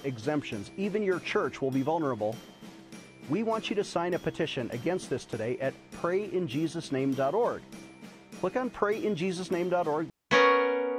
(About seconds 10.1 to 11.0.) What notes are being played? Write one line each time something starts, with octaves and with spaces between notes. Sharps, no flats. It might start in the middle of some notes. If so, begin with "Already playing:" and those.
B3 C#4 A#4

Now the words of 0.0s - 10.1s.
exemptions. Even your church will be vulnerable. We want you to sign a petition against this today at prayinjesusname.org. Click on prayinjesusname.org.